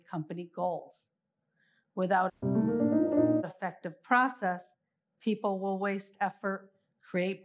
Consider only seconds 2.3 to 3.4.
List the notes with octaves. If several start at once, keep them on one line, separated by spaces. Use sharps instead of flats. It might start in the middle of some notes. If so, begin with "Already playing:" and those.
C3 G3
A3
D#3
A#3
A2 D4
D#4
F3
D#4
D4
A#2 D#4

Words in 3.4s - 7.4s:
effective process, people will waste effort, create